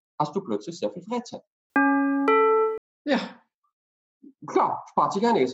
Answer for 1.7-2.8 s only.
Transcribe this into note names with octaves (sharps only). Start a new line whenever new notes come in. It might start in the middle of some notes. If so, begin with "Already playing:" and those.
C#4
A4